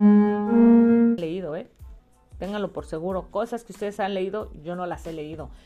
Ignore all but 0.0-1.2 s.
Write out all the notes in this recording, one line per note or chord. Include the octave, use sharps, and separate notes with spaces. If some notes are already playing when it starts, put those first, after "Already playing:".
Already playing: G#3
A#3